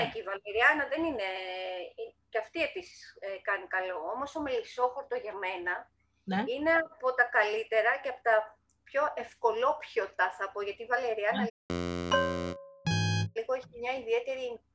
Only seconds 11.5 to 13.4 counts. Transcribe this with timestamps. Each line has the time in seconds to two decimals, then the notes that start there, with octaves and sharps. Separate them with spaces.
11.70 F2
12.12 C#5 C6
12.87 G#2 E3 G#5 G6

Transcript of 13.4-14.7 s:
λίγο έχει μια ιδιαίτερη